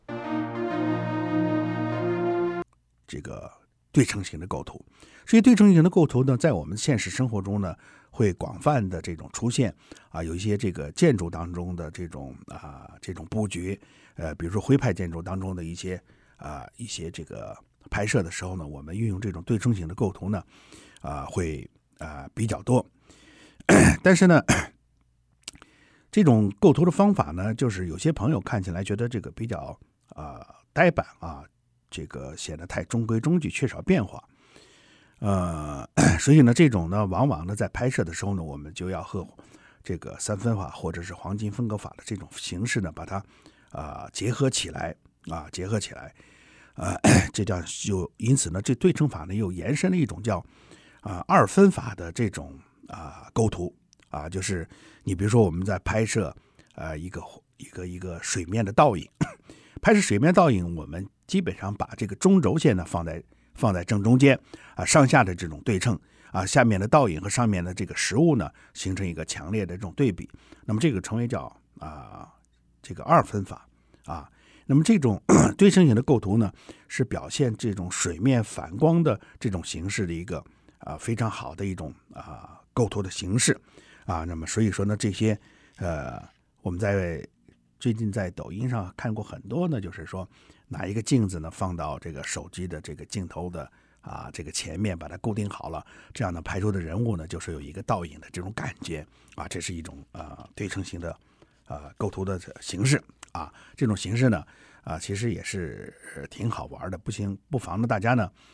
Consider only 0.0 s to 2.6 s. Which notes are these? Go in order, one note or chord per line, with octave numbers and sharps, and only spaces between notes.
A#2 D4
D#4
A#2
F4
F3 D#4
F3
A#2
A#2
F3 F4
F3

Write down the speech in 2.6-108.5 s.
这个对称型的构图。所以对称型的构图呢，在我们现实生活中呢，会广泛的这种出现啊，有一些这个建筑当中的这种啊这种布局，呃，比如说徽派建筑当中的一些啊一些这个拍摄的时候呢，我们运用这种对称型的构图呢，啊会啊比较多。但是呢，这种构图的方法呢，就是有些朋友看起来觉得这个比较啊呆板啊，这个显得太中规中矩，缺少变化。呃，所以呢，这种呢，往往呢，在拍摄的时候呢，我们就要和这个三分法或者是黄金分割法的这种形式呢，把它啊、结合起来啊，结合起来，呃，这叫就因此呢，这对称法呢又延伸了一种叫啊、二分法的这种啊、构图啊，就是你比如说我们在拍摄呃一个一个一个水面的倒影，拍摄水面倒影，我们基本上把这个中轴线呢放在。放在正中间啊，上下的这种对称啊，下面的倒影和上面的这个实物呢，形成一个强烈的这种对比。那么这个称为叫啊，这个二分法啊。那么这种对称型的构图呢，是表现这种水面反光的这种形式的一个啊非常好的一种啊构图的形式啊。那么所以说呢，这些呃，我们在最近在抖音上看过很多呢，就是说。拿一个镜子呢，放到这个手机的这个镜头的啊这个前面，把它固定好了，这样呢拍出的人物呢，就是有一个倒影的这种感觉啊，这是一种啊对称型的啊构图的形式啊，这种形式呢啊其实也是挺好玩的，不行不妨呢大家呢